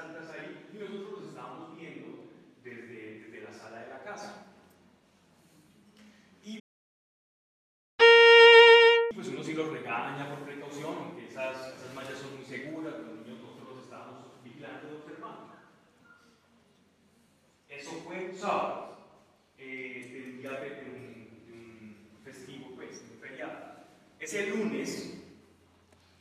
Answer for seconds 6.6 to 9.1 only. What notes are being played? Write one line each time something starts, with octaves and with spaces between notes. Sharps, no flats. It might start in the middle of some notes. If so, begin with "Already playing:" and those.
A#4